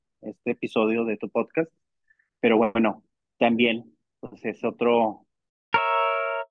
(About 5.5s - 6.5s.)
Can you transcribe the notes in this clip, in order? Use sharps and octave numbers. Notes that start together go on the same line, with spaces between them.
A#4 C#5 E5